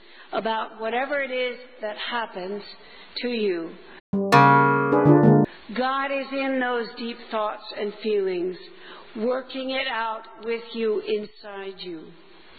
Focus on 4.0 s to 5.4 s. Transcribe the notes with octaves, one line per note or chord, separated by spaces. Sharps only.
G3
C#3 A#3
D4 G#4 B4
D3 D4 F4
D3 G#3 A#3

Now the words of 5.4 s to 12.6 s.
God is in those deep thoughts and feelings, working it out with you inside you.